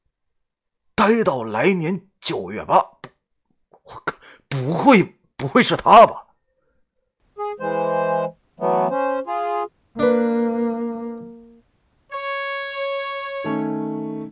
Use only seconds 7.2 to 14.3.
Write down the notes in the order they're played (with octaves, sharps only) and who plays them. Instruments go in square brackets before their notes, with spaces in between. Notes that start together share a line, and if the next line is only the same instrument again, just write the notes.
[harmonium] G#4
E3 G#3 C5
E3 F#3 A3 B3
C#4 C5
F4 G#4
[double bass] A#3 [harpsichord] D4 B4
[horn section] C#5
[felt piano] D#3 A3 C#4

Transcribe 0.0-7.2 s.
待到来年九月八，我靠，不会不会是他吧？